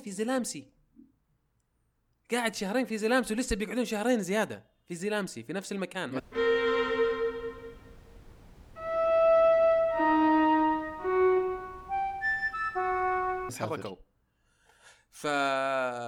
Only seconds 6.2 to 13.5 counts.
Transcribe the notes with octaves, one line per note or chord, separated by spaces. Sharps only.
C4 A#4
E5
D#4 A#5
F#4
G5
A6
E6
F#4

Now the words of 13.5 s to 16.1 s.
تحركوا ف